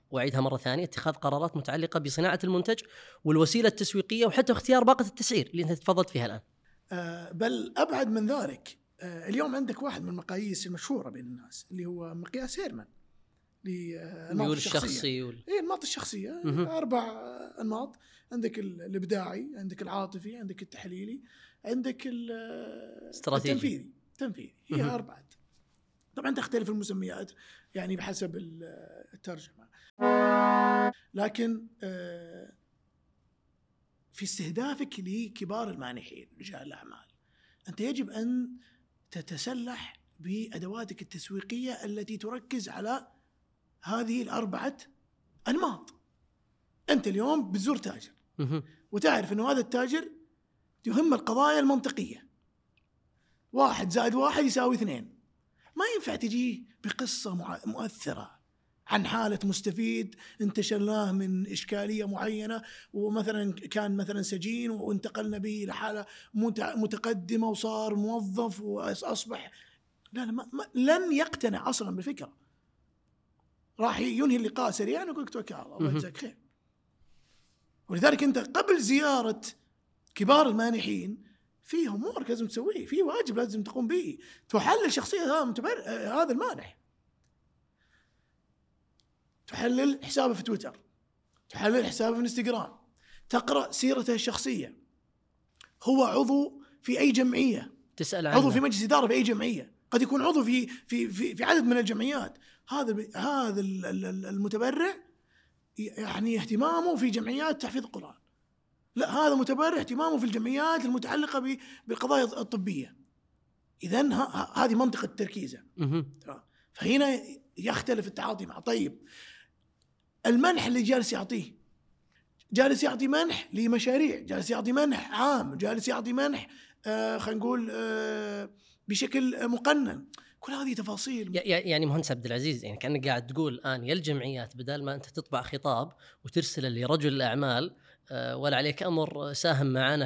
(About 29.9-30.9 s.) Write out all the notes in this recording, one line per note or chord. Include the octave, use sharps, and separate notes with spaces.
G#3 B3